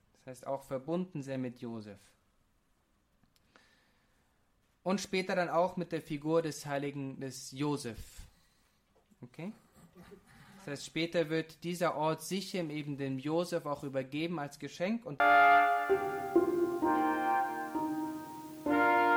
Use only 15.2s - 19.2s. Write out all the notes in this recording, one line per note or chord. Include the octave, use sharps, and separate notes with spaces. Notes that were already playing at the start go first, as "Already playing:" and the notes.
Already playing: D4 G#4 D5 F5
G4
F4
A#3 D#4 F4 C5 G5
D#4
D4 F4 A#4 F5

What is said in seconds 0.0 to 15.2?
Das heißt auch verbunden sehr mit Josef. Und später dann auch mit der Figur des heiligen des Josef. Okay? Das heißt, später wird dieser Ort Sichem eben dem Josef auch übergeben als Geschenk und